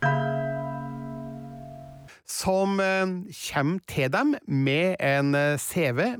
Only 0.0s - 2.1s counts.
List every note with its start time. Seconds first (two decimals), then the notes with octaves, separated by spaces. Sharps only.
0.02 C#3 A#3 E5 F5 B5 G6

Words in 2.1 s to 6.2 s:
som eh, kommer til dem med en eh, CV,